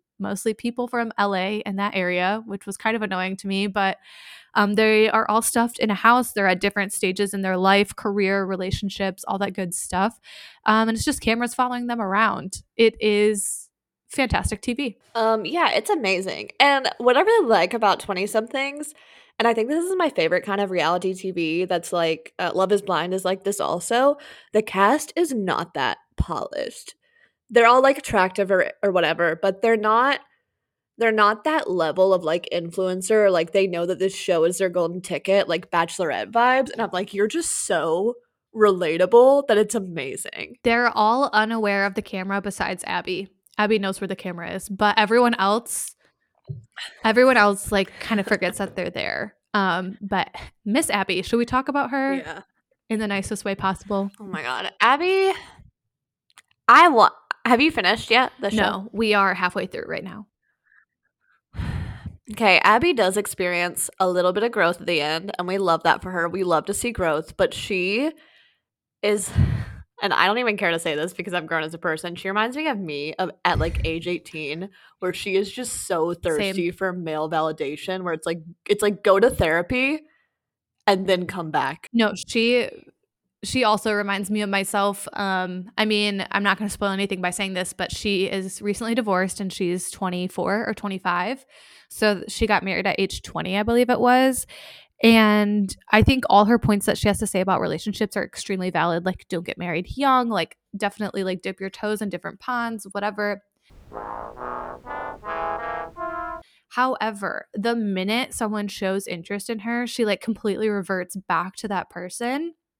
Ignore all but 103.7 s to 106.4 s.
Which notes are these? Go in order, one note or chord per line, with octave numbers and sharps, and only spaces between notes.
A#1 G#2
B1 E2 B2
G#1 C3 B3 D4
A2 E3 G#3
F2 E3 A#3
E4 F4